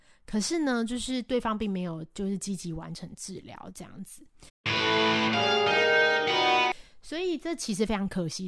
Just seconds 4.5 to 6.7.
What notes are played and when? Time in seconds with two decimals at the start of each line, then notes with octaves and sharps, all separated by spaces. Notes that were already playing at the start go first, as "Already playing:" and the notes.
4.66 A2 A3 B4
5.34 G3 G#4 F5
5.67 D2 D#4 G4 A#4
6.28 A#2 D#4 F#4 F#5 B5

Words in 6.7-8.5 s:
所以这其实非常可惜。